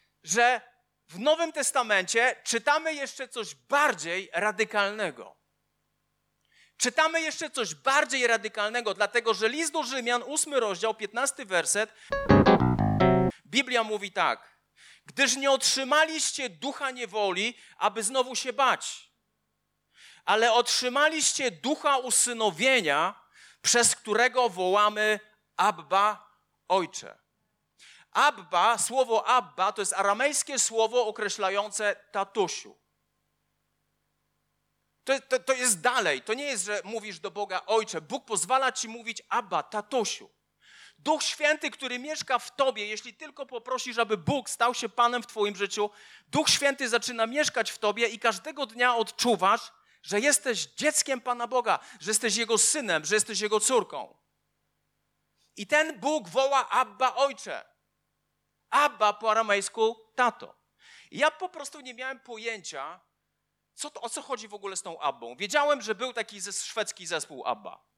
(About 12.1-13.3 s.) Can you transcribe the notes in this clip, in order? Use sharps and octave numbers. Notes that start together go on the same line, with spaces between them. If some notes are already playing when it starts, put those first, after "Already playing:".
C#5
D2 G2 C3 C#4 G#4 C#5
F#3 G#3 C4 G4 B4 C#5
B1
G#1
C3 F#3 E5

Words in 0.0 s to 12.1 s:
że w Nowym Testamencie czytamy jeszcze coś bardziej radykalnego. Czytamy jeszcze coś bardziej radykalnego, dlatego że list do Rzymian, 8 rozdział, 15 werset,